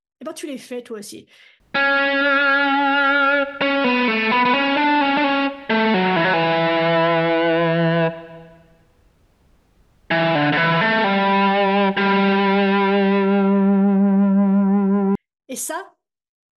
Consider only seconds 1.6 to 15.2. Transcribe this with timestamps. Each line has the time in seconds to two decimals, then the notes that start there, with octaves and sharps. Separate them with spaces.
1.75 C#4
3.61 C#4
3.84 B3
4.08 A3
4.31 B3
4.45 B3
4.54 C#4
4.77 D4
5.01 C#4
5.17 D4
5.24 C#4
5.70 A3
5.94 F#3
6.16 E3
6.25 F#3
6.33 E3
10.11 E3
10.35 D3
10.53 D3
10.57 E3
10.81 A3
11.04 G3
11.97 G3